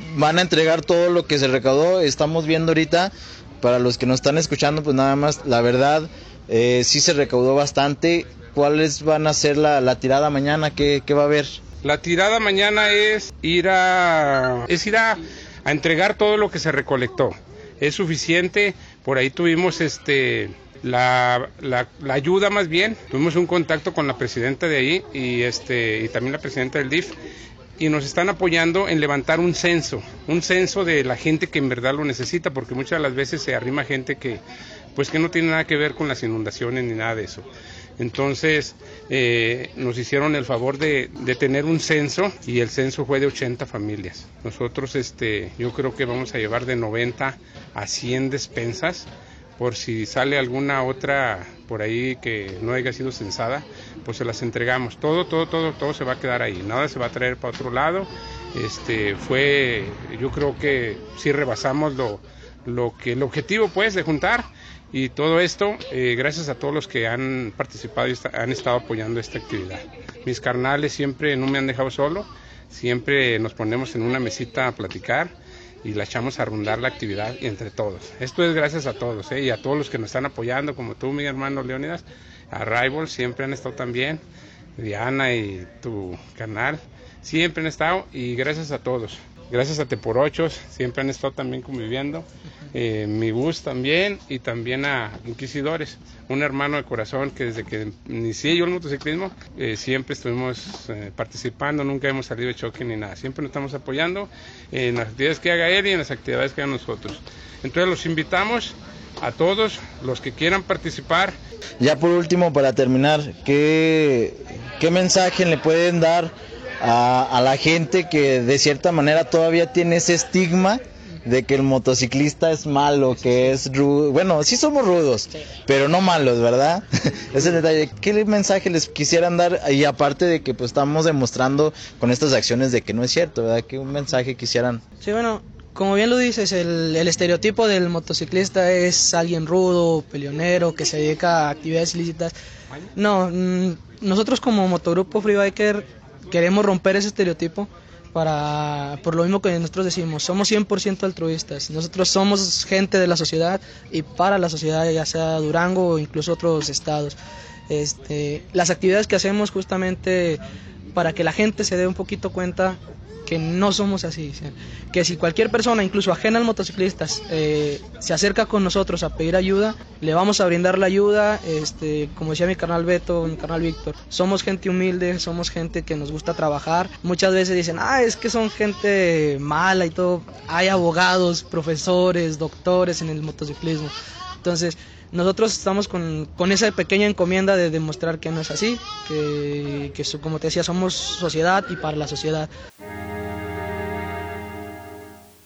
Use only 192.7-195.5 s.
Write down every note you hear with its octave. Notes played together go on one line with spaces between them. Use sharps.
F2 G#2 D#4 G4 G#4 F5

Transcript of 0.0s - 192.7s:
van a entregar todo lo que se recaudó. Estamos viendo ahorita, para los que nos están escuchando, pues nada más, la verdad, eh, sí se recaudó bastante. ¿Cuáles van a ser la, la tirada mañana? ¿Qué, ¿Qué, va a haber? La tirada mañana es ir a, es ir a, a entregar todo lo que se recolectó. Es suficiente. Por ahí tuvimos este la, la, ayuda más bien. Tuvimos un contacto con la presidenta de ahí y, este, y también la presidenta del DIF y nos están apoyando en levantar un censo, un censo de la gente que en verdad lo necesita, porque muchas de las veces se arrima gente que pues que no tiene nada que ver con las inundaciones ni nada de eso. Entonces eh, nos hicieron el favor de, tener un censo y el censo fue de 80 familias. Nosotros este, yo creo que vamos a llevar de 90 a 100 despensas por si sale alguna otra por ahí que no haya sido censada, pues se las entregamos. Todo, todo, todo, todo se va a quedar ahí. Nada se va a traer para otro lado. Este fue, yo creo que sí rebasamos lo, lo que el objetivo pues de juntar y todo esto eh, gracias a todos los que han participado y han estado apoyando esta actividad. Mis carnales siempre no me han dejado solo, siempre nos ponemos en una mesita a platicar y la echamos a rondar la actividad entre todos. Esto es gracias a todos ¿eh? y a todos los que nos están apoyando, como tú, mi hermano Leónidas, a Rival, siempre han estado también, Diana y tu canal, siempre han estado y gracias a todos. Gracias a Teporochos, siempre han estado también conviviendo, eh, mi bus también y también a Inquisidores, un hermano de corazón que desde que inicié yo el motociclismo eh, siempre estuvimos eh, participando, nunca hemos salido de choque ni nada, siempre nos estamos apoyando en las actividades que haga él y en las actividades que hagan nosotros. Entonces los invitamos a todos los que quieran participar. Ya por último, para terminar, ¿qué, qué mensaje le pueden dar a, a la gente que de cierta manera todavía tiene ese estigma? de que el motociclista es malo, que es rudo. Bueno, sí somos rudos, pero no malos, ¿verdad? Ese detalle. ¿Qué mensaje les quisieran dar? Y aparte de que pues estamos demostrando con estas acciones de que no es cierto, ¿verdad? ¿Qué un mensaje quisieran? Sí, bueno, como bien lo dices, el, el, estereotipo del motociclista es alguien rudo, peleonero, que se dedica a actividades ilícitas. No, nosotros como motogrupo Freebiker queremos romper ese estereotipo para, por lo mismo que nosotros decimos, somos 100% altruistas, nosotros somos gente de la sociedad y para la sociedad, ya sea Durango o incluso otros estados. Este, las actividades que hacemos justamente para que la gente se dé un poquito cuenta que no somos así, que si cualquier persona, incluso ajena al motociclista, eh, se acerca con nosotros a pedir ayuda, le vamos a brindar la ayuda, este, como decía mi carnal Beto, mi carnal Víctor, somos gente humilde, somos gente que nos gusta trabajar, muchas veces dicen, ah, es que son gente mala y todo, hay abogados, profesores, doctores en el motociclismo, entonces nosotros estamos con, con, esa pequeña encomienda de demostrar que no es así, que, que, como te decía, somos sociedad y para la sociedad.